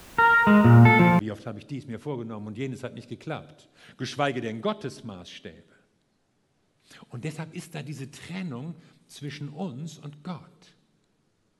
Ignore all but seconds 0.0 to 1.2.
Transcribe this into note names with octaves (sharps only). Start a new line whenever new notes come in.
A#4
G#3
A#2
A4
F3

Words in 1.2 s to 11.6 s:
wie oft habe ich dies mir vorgenommen und jenes hat nicht geklappt. Geschweige denn Gottes Maßstäbe. Und deshalb ist da diese Trennung zwischen uns und Gott.